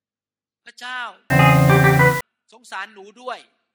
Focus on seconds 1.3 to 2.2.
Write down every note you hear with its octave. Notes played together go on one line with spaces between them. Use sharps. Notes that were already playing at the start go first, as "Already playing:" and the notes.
Already playing: E2 C#3 C4
G#4
G4
G4
B4